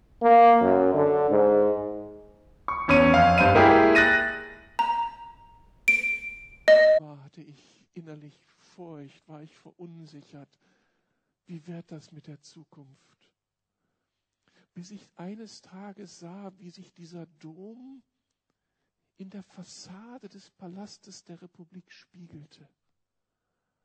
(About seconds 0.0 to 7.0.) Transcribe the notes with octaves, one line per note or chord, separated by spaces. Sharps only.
A#3
F#2
D3
G#2
C#6
E2 C#4 C#6 D#7
F2 F5
G2 C5 F5 D#7
G#3 A#3 E4 G4 G#4
F#6 A6 A#6 D#7
A#5
D7
D#5